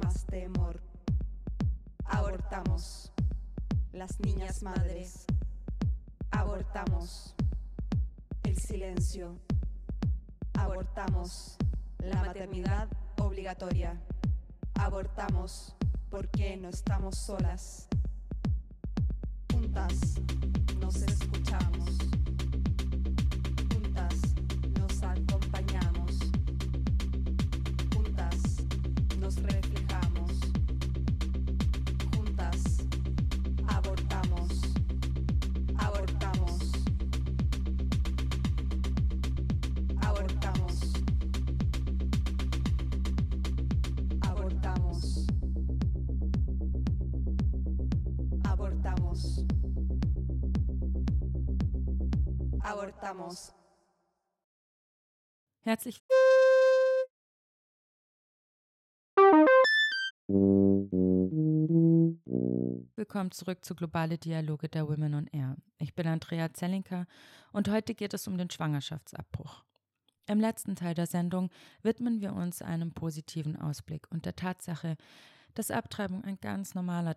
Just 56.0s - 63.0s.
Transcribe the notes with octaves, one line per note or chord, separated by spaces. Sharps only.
C5
G4
D#4
C5
A6
G6
G2
F#2
D#3
E3
B1